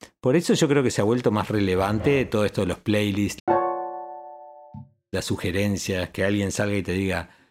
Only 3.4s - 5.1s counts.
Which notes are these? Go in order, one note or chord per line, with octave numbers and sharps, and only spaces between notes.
F4 C#5 D5 F#5 A5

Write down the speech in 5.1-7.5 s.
las sugerencias, que alguien salga y te diga,